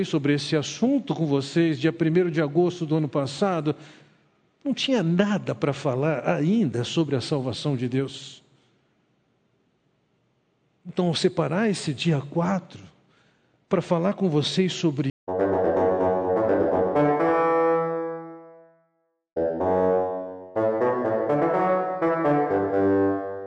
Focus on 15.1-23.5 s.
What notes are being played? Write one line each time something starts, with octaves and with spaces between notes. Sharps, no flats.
F#2
G2
F#2
E2
F#2
F#2
F#2
A2
G2
E2
F#2
D3
E3
E2
F#2
A2
B2
A2
D3
E3
F#3
E3
D3
G2
G2